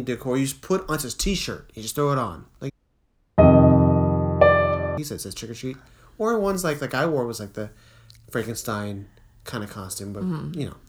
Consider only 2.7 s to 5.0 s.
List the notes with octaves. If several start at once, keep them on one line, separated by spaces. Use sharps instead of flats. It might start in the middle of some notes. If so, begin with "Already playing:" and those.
F2 C3 D#3 D#5
D5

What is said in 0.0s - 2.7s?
decor. You just put on just T-shirt. You just throw it on, like